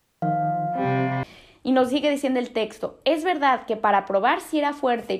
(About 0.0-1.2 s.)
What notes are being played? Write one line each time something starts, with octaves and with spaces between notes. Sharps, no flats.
D#3 F3 F5
C3 G3 C4 G4